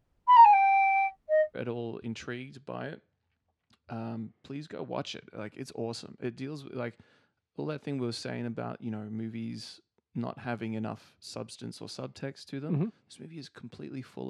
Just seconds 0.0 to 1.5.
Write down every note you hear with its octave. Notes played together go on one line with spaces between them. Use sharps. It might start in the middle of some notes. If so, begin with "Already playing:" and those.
B5
A#5
G#5
G5
D#5